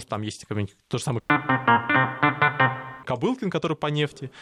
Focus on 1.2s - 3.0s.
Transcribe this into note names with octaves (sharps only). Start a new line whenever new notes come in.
D3 D4
C3 C4
A#2 A#3
D4
C3 C4
D3 D4
D3 D4
C3 C4